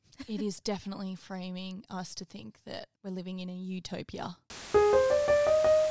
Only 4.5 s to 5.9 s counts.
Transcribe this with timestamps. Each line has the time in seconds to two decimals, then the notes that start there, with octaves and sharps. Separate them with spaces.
4.74 G#4
4.93 C5
5.10 D5
5.28 D5
5.47 D#5
5.64 D#5